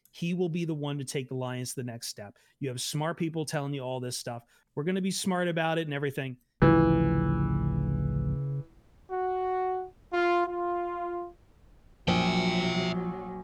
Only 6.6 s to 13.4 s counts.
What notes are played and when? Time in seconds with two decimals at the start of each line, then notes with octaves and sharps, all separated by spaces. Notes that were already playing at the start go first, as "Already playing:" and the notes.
6.62 A1 D2 C#3 E3 F3
9.11 F#4
10.13 F4
10.47 F4
12.08 A#1 F3 F#3 E5 G5